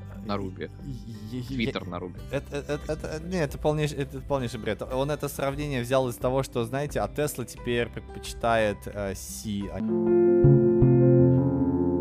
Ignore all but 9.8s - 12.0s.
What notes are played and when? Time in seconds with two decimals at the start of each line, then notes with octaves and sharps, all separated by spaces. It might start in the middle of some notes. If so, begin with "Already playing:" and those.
Already playing: A2
9.88 F3
10.06 F4
10.25 C4
10.44 A2 C#3
10.63 F3
10.82 C3 F4
11.00 C4
11.19 F2
11.37 C#3
11.57 F2
11.75 F3